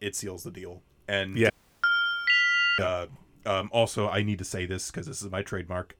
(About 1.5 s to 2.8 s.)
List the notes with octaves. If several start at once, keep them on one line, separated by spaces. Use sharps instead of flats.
F6
B6 F7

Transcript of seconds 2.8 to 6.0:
uh, um, also I need to say this because this is my trademark.